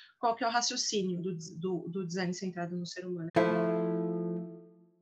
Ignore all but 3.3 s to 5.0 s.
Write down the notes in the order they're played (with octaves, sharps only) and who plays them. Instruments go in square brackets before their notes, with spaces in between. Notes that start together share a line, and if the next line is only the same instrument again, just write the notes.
[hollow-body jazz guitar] F3 A3 E4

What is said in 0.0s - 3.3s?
Qual que é o raciocínio do, do, do design centrado no ser humano?